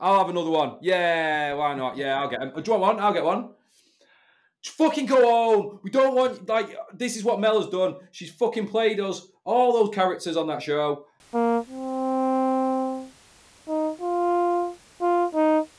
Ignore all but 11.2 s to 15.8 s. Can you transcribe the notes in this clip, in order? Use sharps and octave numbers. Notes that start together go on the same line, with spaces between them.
A#3
C4
D#4
F4
F4
D#4